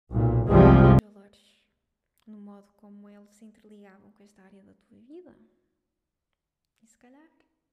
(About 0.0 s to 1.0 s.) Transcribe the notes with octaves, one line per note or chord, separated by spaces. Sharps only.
B1 A#2
G1 C2 C3 F3 G3 G#3